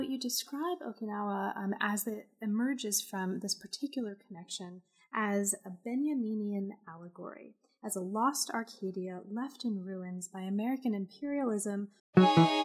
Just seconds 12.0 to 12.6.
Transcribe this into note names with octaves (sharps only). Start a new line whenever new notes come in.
F#3 D#4 G#4 C#5 G#5
E3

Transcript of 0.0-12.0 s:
you describe Okinawa um, as it emerges from this particular connection as a Benjaminian allegory, as a lost Arcadia left in ruins by American imperialism,